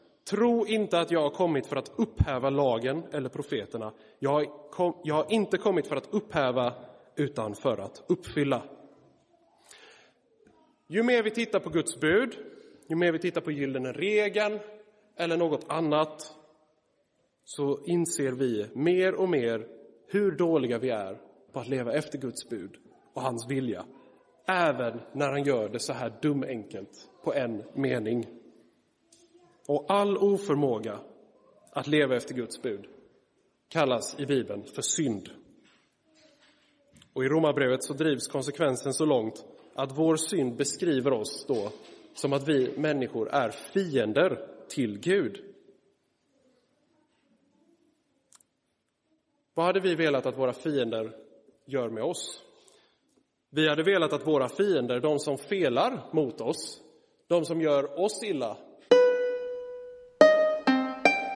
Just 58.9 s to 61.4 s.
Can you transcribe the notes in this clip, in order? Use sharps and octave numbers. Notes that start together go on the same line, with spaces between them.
B4
D#5
C4
G5